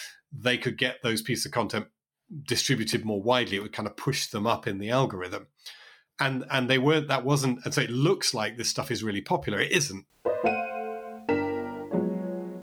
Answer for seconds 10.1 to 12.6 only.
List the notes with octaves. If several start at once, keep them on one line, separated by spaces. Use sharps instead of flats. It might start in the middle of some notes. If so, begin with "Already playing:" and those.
B4 C5 D5 D#5
A3 C5 F5 F#5 D#7
G1 D4 A#4 G5 B6 E7
F3 F#3 G#3 B3 C#5